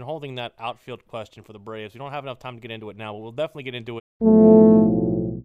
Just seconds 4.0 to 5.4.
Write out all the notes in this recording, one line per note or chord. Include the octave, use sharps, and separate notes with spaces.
B1 A2 F3 A3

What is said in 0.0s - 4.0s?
holding that outfield question for the Braves. We don't have enough time to get into it now, but we'll definitely get into